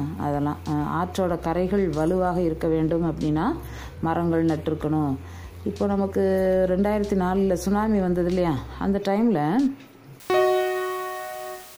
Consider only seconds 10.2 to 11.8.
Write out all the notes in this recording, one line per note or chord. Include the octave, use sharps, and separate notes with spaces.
F#4 D#5